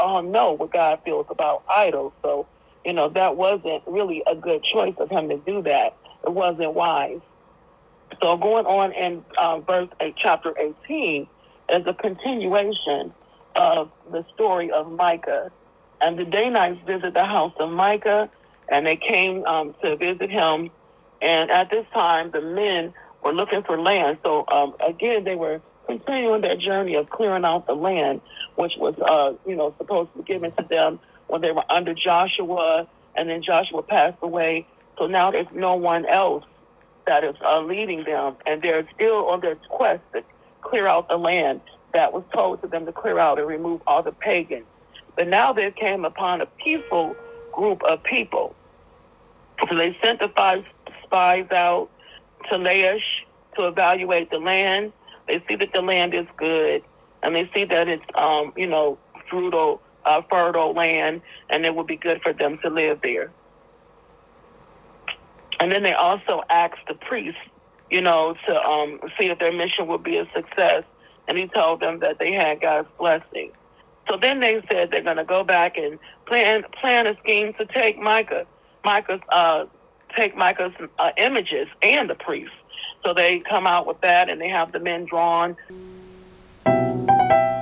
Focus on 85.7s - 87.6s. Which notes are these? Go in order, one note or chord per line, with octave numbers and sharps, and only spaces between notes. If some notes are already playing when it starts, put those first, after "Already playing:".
Already playing: F#3
C2 B2 F#3 E5 G5
G5
F#5
E5 G5